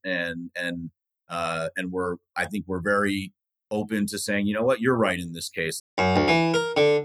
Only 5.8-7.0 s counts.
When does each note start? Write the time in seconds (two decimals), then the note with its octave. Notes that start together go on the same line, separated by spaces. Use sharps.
5.98 F#2
6.16 D2
6.28 E3
6.54 A#4
6.77 D3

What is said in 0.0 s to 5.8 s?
And and uh, and we're I think we're very open to saying, you know what, you're right in this case.